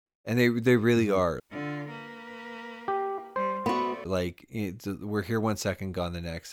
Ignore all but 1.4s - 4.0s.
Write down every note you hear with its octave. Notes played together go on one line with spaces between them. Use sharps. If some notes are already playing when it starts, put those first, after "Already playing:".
D3 F4
A#3 B4
G4
G3 C5
A3 B3 F#4 D5